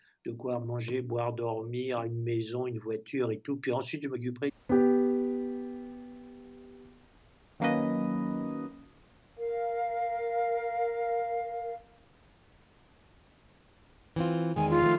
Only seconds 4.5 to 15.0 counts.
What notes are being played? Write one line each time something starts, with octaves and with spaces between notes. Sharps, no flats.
B3 G4
D#3 F#3 A#3 C#4 B4 D#5
A#4 F5
E3 C4 F4
E2 D#3 G#3 G#5
F4
D#3 F3 A3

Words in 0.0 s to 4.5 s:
de quoi manger, boire, dormir, une maison, une voiture et tout, puis ensuite je m'occuperai